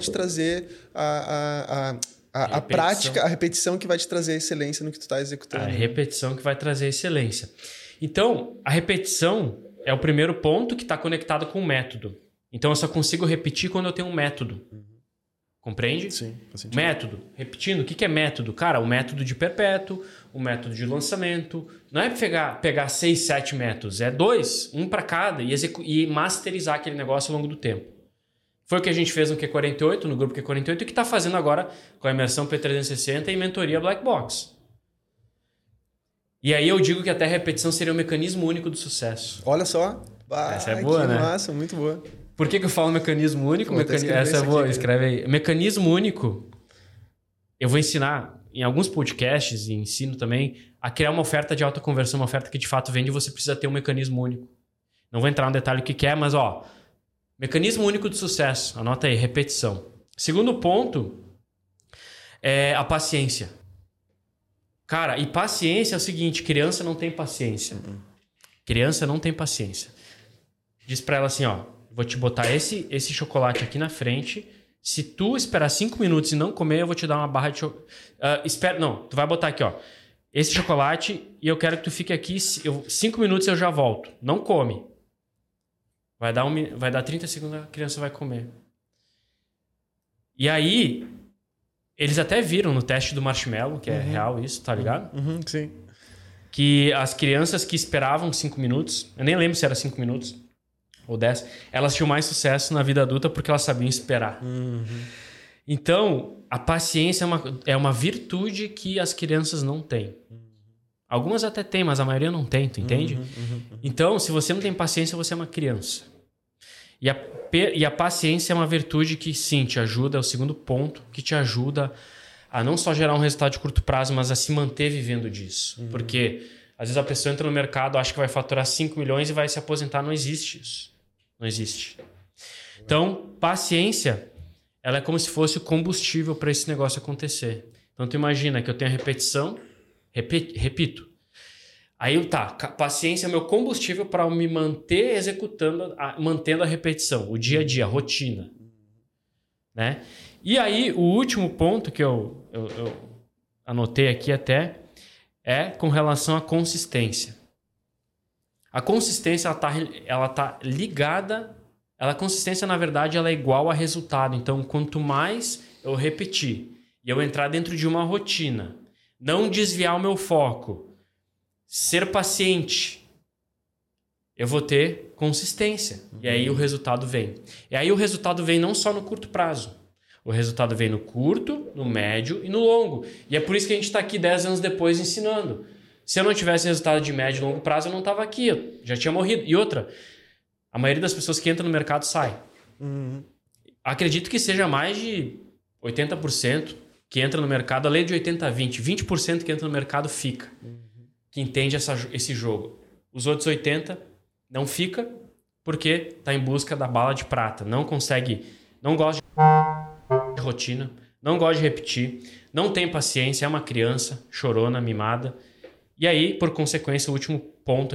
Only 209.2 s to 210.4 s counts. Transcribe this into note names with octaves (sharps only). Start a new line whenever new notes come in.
D#3
C3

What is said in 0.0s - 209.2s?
te trazer a, a, a a, a, prática, a repetição que vai te trazer excelência no que tu está executando. A repetição que vai trazer excelência. Então, a repetição é o primeiro ponto que está conectado com o método. Então, eu só consigo repetir quando eu tenho um método. Uhum. Compreende? Sim. Método. Repetindo, o que é método? Cara, o método de perpétuo, o método de lançamento. Não é pegar, pegar seis, sete métodos. É dois, um para cada, e, e masterizar aquele negócio ao longo do tempo. Foi o que a gente fez no Q48, no grupo Q48, e que está fazendo agora com a imersão P360 e mentoria Black Box. E aí eu digo que até a repetição seria o mecanismo único do sucesso. Olha só. Bah, Essa é boa, que né? massa, muito boa. Por que, que eu falo mecanismo único? Mecani... Essa é boa, aqui, escreve aí. Mecanismo único, eu vou ensinar em alguns podcasts e ensino também a criar uma oferta de alta conversão, uma oferta que de fato vende, você precisa ter um mecanismo único. Não vou entrar no detalhe o que, que é, mas ó, Mecanismo único de sucesso. Anota aí, repetição. Segundo ponto é a paciência. Cara, e paciência é o seguinte: criança não tem paciência. Criança não tem paciência. Diz pra ela assim: ó, vou te botar esse, esse chocolate aqui na frente. Se tu esperar cinco minutos e não comer, eu vou te dar uma barra de chocolate. espera, não, tu vai botar aqui, ó. Esse chocolate e eu quero que tu fique aqui. Eu, cinco minutos eu já volto. Não come. Vai dar, um, vai dar 30 segundos, a criança vai comer. E aí, eles até viram no teste do marshmallow, que é uhum. real isso, tá ligado? Uhum, sim. Que as crianças que esperavam 5 minutos, eu nem lembro se era 5 minutos ou 10, elas tinham mais sucesso na vida adulta porque elas sabiam esperar. Uhum. Então, a paciência é uma, é uma virtude que as crianças não têm. Algumas até têm, mas a maioria não tem, tu entende? Uhum, uhum, uhum. Então, se você não tem paciência, você é uma criança. E a, e a paciência é uma virtude que, sim, te ajuda, é o segundo ponto, que te ajuda a não só gerar um resultado de curto prazo, mas a se manter vivendo disso. Uhum. Porque às vezes a pessoa entra no mercado, acha que vai faturar 5 milhões e vai se aposentar. Não existe isso. Não existe. Então, paciência, ela é como se fosse o combustível para esse negócio acontecer. Então, tu imagina que eu tenho a repetição, repito, Aí tá, paciência é meu combustível para me manter executando, a, mantendo a repetição, o dia a dia, a rotina. Né? E aí, o último ponto que eu, eu, eu anotei aqui até é com relação à consistência. A consistência ela está ela tá ligada. Ela, a consistência, na verdade, ela é igual a resultado. Então, quanto mais eu repetir e eu entrar dentro de uma rotina, não desviar o meu foco, ser paciente, eu vou ter consistência. Uhum. E aí o resultado vem. E aí o resultado vem não só no curto prazo. O resultado vem no curto, no médio e no longo. E é por isso que a gente está aqui 10 anos depois ensinando. Se eu não tivesse resultado de médio e longo prazo, eu não estava aqui. Eu já tinha morrido. E outra, a maioria das pessoas que entram no mercado sai. Uhum. Acredito que seja mais de 80% que entra no mercado, a lei de 80-20. 20%, que entra no mercado fica. Uhum que entende essa, esse jogo. Os outros 80 não fica porque está em busca da bala de prata, não consegue, não gosta